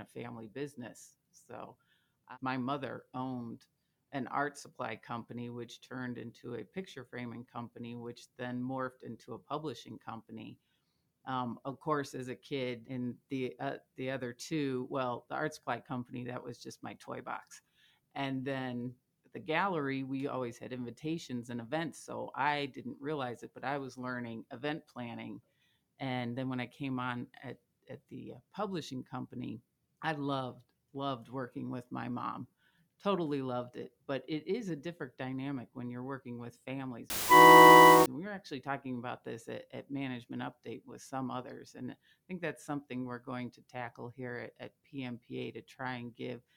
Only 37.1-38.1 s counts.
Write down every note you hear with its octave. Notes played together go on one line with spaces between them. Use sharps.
E3 D#4 F#4 B5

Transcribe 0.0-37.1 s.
a family business. So, uh, my mother owned an art supply company, which turned into a picture framing company, which then morphed into a publishing company. Um, of course, as a kid, in the uh, the other two, well, the art supply company that was just my toy box, and then the gallery, we always had invitations and events. So I didn't realize it, but I was learning event planning. And then when I came on at, at the uh, publishing company, I loved, loved working with my mom. Totally loved it. But it is a different dynamic when you're working with families.